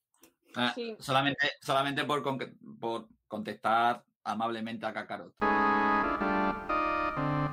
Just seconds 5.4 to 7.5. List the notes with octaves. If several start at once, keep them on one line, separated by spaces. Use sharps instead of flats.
G#3 A3 C#4 D#4 G#4 B4
D4 E4 F4
G3 A3 D4 F4
D#4 F4 D5 D#5
D3 C4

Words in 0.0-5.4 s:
Ah, Sí. Solamente, solamente por, con- por contestar amablemente a Kakarot.